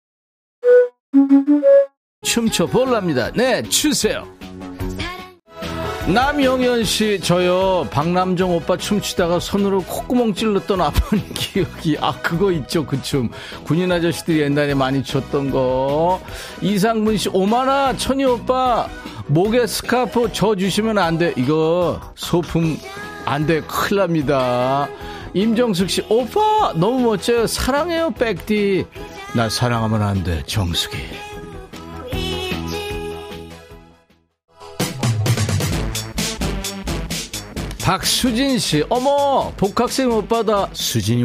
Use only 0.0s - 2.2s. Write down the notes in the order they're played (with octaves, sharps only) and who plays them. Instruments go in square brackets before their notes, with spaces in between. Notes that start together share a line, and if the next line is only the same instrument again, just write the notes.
[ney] B4
C#4
C#4
D4
C#5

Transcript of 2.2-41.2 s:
춤춰 볼랍니다. 네, 추세요. 남영현 씨, 저요, 박남정 오빠 춤추다가 손으로 콧구멍 찔렀던 아픈 기억이, 아, 그거 있죠, 그 춤. 군인 아저씨들이 옛날에 많이 췄던 거. 이상문 씨, 오마나, 천희 오빠, 목에 스카프 줘 주시면 안 돼. 이거, 소품, 안 돼. 큰일 납니다. 임정숙 씨, 오빠! 너무 멋져요. 사랑해요, 백디. 나 사랑하면 안 돼, 정숙이. 박수진 씨, 어머! 복학생 오빠다. 수진이